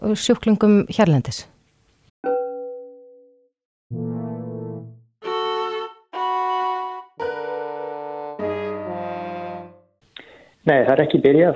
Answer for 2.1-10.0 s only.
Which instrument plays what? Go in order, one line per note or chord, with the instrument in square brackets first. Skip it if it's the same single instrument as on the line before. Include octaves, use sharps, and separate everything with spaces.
[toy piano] C#4 B4
[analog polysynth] A#2 E3 A3
[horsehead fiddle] F#4 [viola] A4
[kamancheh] F#4 B5
[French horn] D3 [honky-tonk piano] A#4 B4 F#6
[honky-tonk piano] G2 D#4 [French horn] G#4
[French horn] F3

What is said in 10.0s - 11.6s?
Nei, það er ekki byrjað.